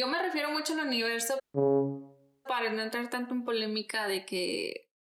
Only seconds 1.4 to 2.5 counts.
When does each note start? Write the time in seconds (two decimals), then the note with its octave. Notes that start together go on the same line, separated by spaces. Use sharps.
1.55 C#3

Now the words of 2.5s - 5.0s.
para no entrar tanto en polémica de que